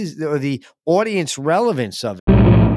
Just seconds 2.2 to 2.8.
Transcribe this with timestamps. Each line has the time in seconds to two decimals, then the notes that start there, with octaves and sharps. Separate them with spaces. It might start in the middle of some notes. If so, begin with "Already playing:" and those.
2.28 B1 A2 G3
2.45 F3